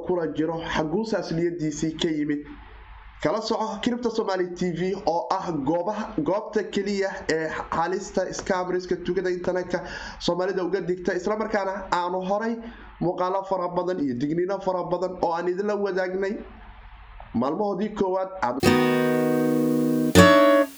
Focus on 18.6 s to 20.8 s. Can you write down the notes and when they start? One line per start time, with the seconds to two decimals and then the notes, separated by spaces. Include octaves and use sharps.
18.63 D#3 B3 D#4 F#4
20.15 D4 D#4 C5 C#5 E5